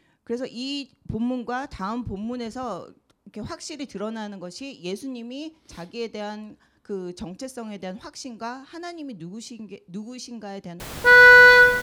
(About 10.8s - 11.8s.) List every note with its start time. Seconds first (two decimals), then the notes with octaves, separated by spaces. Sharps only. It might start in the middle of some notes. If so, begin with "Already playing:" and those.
11.05 B4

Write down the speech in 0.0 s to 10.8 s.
그래서 이 본문과 다음 본문에서 이렇게 확실히 드러나는 것이 예수님이 자기에 대한 그 정체성에 대한 확신과 하나님이 누구신 누구신가에 대한